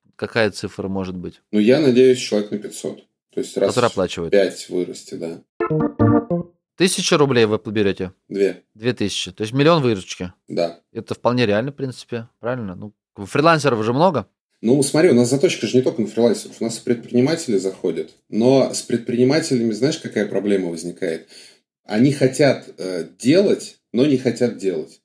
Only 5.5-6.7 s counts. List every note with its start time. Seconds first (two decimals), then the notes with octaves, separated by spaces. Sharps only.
5.60 F4 A4
5.70 D#3
5.80 A#3 D4
5.99 A2 A#3 D4
6.31 F3